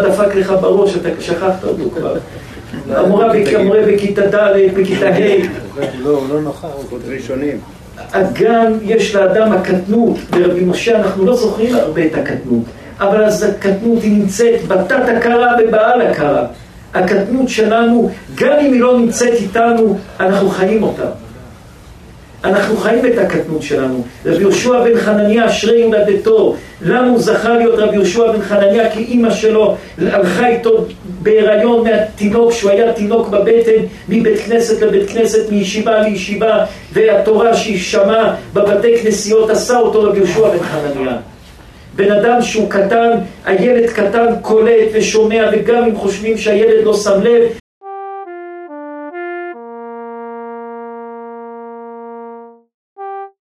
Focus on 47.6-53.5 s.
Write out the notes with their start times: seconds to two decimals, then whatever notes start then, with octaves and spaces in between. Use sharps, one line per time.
47.84 G4
48.26 F4
48.69 D4
49.12 F4
49.55 A#3
52.98 G4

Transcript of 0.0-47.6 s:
דפק לך בראש, אתה שכחת אותו כבר. המורה בכיתה ד', בכיתה ה', לא, הוא לא נוכח, הוא ראשונים. הגן יש לאדם הקטנות, לרבי משה אנחנו לא זוכרים הרבה את הקטנות, אבל אז הקטנות היא נמצאת בתת הכרה ובעל הכרה. הקטנות שלנו, גם אם היא לא נמצאת איתנו, אנחנו חיים אותה. אנחנו חיים את הקטנות שלנו. רבי יהושע בן חנניה, אשרי הולדתו. למה הוא זכה להיות רבי יהושע בן חנניה? כי אימא שלו הלכה איתו בהיריון מהתינוק, שהוא היה תינוק בבטן, מבית כנסת לבית כנסת, מישיבה לישיבה, והתורה שהיא שמעה בבתי כנסיות עשה אותו רבי יהושע בן חנניה. בן אדם שהוא קטן, הילד קטן קולט ושומע, וגם אם חושבים שהילד לא שם לב,